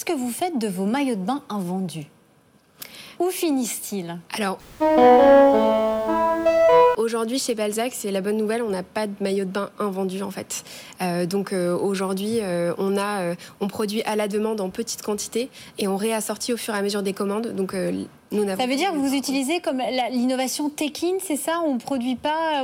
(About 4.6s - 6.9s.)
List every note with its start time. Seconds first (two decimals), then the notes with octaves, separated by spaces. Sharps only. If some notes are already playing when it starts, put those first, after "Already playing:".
4.81 D#4
4.97 B3
5.18 C#4
5.53 A3
6.08 E4
6.45 E5
6.69 B4